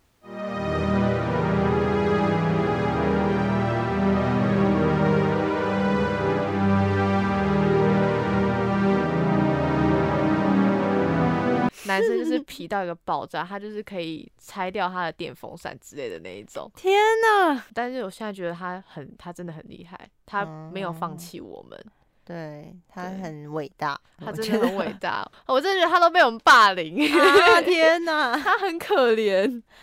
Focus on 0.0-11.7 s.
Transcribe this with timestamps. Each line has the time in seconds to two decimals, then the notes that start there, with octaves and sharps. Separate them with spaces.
0.21 A#2 G3 D#5
0.50 E2 D#3 G3 D#5
0.79 A#2 G3 B4
1.07 E2 C#3 E3 G3 A#4
1.37 E2 B2 G3 G#4
1.66 G2 G3
1.95 G#2 E3 G3
2.24 D#2 C#3 E3 G4
2.53 A#2 G3 G#4
2.82 D#2 C#3 E3 G3 A#4
3.11 A#2 G3 G5
3.40 A#2 G3 E5
3.70 E2 B2 G3
3.98 E2 B2 G3 D#5
4.27 G#2 D#3 G3 C#5
4.56 E2 D#3 G3 A#4
4.85 G#2 D#3 G3
5.14 G#2 G3 B4
5.43 G#2 G3 B4
5.72 D#2 C#3 G3
6.01 G2 E3 G3 G#4
6.31 G2 G3 G4
6.60 G2 G3
6.88 A#2 G3
7.18 D#2 D#3 G3 G#4
7.47 A#2 G3 A#4
7.75 G2 D#3 G3 B4
8.05 E2 B2 G3 A#4
8.33 A#2 G3 G4
8.63 E2 D#3 G3
8.92 E2 C#3 E3 D#4
9.21 D#2 C#3 G3 D#4
9.51 D#2 C#3 E3 G3
9.79 G#2 E3 G3 C#4
10.08 G#2 D#3 G3 D#4
10.37 A#2 G3 C#4
10.66 G2 E3 G3 B3
10.95 D#2 C#3 E3
11.24 A#2 G3